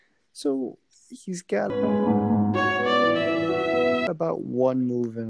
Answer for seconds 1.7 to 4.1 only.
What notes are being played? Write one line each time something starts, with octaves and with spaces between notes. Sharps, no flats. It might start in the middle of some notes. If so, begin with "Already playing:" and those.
Already playing: G#2 C#4 B4
G#3
G#2
G#2
F#4 C#5
B3
D5
E3
E5
E3
F#4
B3